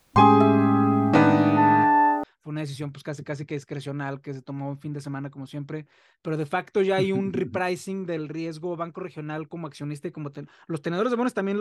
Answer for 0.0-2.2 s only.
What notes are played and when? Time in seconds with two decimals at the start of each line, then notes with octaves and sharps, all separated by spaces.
0.16 A2 G#3 C#4 G4 G#4 G#5 C6
0.40 E5
1.13 D#3 B3 D4
1.57 A5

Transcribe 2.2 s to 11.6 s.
Fue una decisión, pues casi casi que discrecional que se tomó un fin de semana, como siempre. Pero de facto ya hay un repricing del riesgo banco regional como accionista y como ten- los tenedores de bonos también